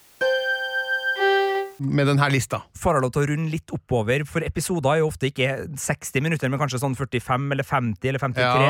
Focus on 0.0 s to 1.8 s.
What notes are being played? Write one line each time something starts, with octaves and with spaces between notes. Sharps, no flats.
C5 G5 A5 G6
G4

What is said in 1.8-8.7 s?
med denne lista. Får jeg lov til å runde litt oppover, for episoder er jo ofte ikke 60 minutter, men kanskje sånn 45 eller 50 eller 53.